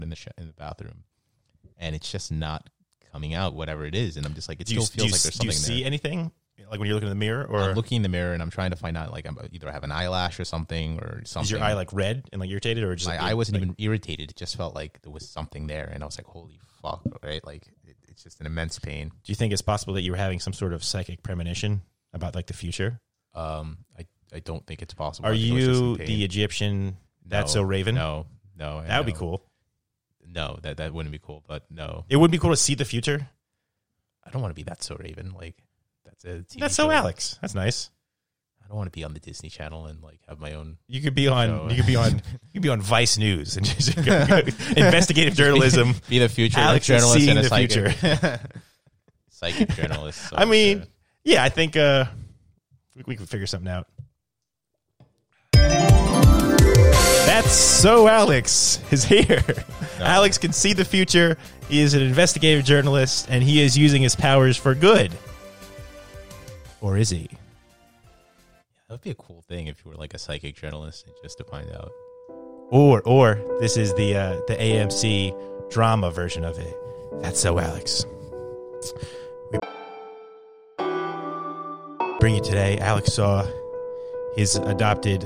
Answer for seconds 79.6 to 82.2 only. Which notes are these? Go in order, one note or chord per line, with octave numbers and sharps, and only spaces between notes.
A4 G5
E3 D4 F#4 G4 D6
F#4 A#5